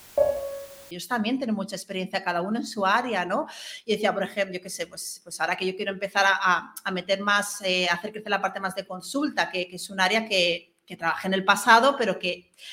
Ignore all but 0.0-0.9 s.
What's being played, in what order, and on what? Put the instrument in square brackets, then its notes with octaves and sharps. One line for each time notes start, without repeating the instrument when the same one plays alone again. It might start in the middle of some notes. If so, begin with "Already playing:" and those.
[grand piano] C#5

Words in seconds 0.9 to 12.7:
ellos también tienen mucha experiencia, cada uno en su área, ¿no? Y decía, por ejemplo, yo qué sé, pues, pues ahora que yo quiero empezar a, a meter más, eh, hacer crecer la parte más de consulta, que, que es un área que, que trabajé en el pasado, pero que,